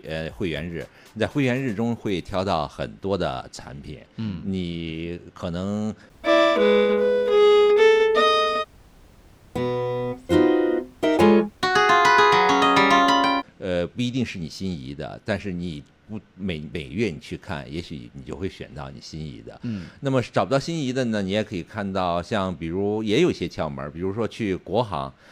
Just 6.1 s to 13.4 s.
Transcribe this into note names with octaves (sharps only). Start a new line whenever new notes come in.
E4 D5
G#3 B4
B4
G#4
A4
D#5
B2 B3
B3 D#4 F4 F#4 C5
D#4 G4 A#4 E5
G3 G#3 F4 A4 C#5 G#5
F#4
G#4
F4
B4
G#4
F#3
C#4
D#5
G3
F4
B5
G5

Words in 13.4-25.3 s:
呃不一定是你心仪的，但是你不每每月你去看，也许你就会选到你心仪的，嗯，那么找不到心仪的呢，你也可以看到，像比如也有一些窍门，比如说去国航，